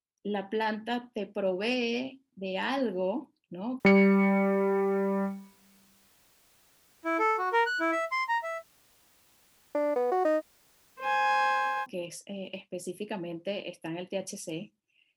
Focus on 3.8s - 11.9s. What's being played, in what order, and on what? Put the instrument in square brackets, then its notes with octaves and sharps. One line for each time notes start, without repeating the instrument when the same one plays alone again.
[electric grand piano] G3 C#7
[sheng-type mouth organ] E4
A4
F#4
A#4
F#6
E4
E5
C6
A#5
E5
[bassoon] D4
B3
F#4
D#4
[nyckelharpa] C5 G#5